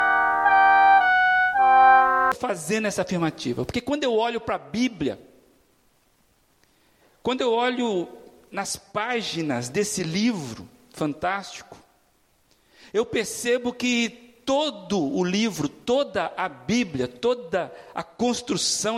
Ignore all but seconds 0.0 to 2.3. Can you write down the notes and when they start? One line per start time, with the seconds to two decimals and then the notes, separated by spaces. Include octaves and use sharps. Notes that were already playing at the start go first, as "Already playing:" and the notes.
Already playing: A#3 D#4 G4 F#5
0.46 G5
1.00 F#5
1.56 C4 F#4 G5